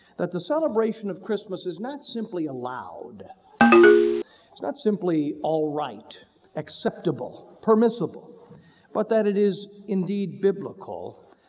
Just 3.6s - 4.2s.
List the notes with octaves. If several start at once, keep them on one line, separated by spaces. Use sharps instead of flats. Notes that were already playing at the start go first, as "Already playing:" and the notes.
A#3
F4
G#4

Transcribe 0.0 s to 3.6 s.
that the celebration of Christmas is not simply allowed,